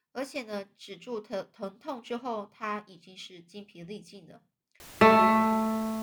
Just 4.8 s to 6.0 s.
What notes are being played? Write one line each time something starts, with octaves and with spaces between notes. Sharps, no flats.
A3